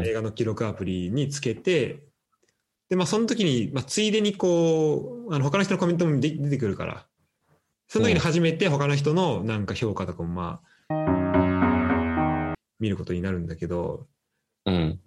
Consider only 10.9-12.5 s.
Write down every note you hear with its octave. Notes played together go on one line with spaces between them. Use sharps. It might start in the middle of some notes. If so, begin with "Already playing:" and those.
Already playing: D#3 D#5
F#2
F#2
E2
E2
D#3